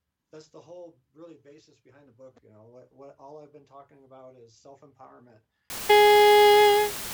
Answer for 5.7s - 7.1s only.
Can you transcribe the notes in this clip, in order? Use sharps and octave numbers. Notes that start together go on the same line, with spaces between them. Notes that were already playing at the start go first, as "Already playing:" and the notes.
G#4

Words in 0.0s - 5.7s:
that's the whole really basis behind the book. You know, what, what all I've been talking about is self empowerment,